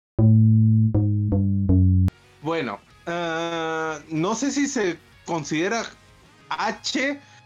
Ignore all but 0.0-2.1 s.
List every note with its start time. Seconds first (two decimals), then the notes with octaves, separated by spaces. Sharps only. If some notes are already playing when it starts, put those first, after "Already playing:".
0.19 A2
0.95 G#2
1.32 G2
1.69 F#2